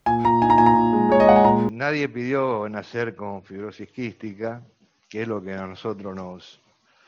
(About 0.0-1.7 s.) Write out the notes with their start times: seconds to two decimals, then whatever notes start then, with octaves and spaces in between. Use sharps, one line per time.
0.06 A#2 G#5
0.25 A#2 A#5
0.42 D#4 G#5
0.50 A#5
0.58 A#2 G#5
0.66 A#5
0.75 A#2
0.93 G#3
1.09 G#3 C#5
1.20 D#5
1.27 G#3 F#5
1.36 G#5
1.44 A#2 A#5